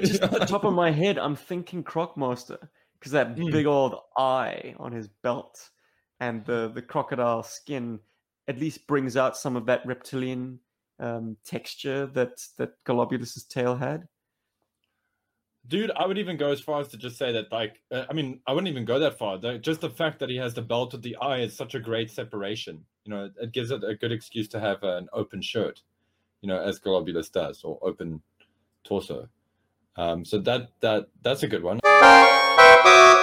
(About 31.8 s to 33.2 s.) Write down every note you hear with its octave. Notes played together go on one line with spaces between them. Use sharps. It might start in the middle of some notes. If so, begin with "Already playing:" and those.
G#4 D5
C#4 A#4 C5 F5 G5
C#6
B4 C5 E5 G5 C#6
F#4 C#5 E5 D6 D#6